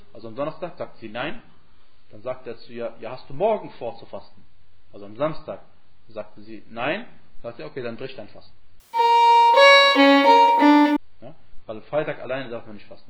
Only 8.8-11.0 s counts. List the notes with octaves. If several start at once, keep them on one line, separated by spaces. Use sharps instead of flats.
A#4
C#5
C#4
A#4
D4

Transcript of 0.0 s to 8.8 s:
Also am Donnerstag sagt sie nein. Dann sagte er zu ihr, ja hast du morgen vor zu fasten? Also am Samstag sagte sie nein. Dann sagte er, okay, dann bricht dein Fasten.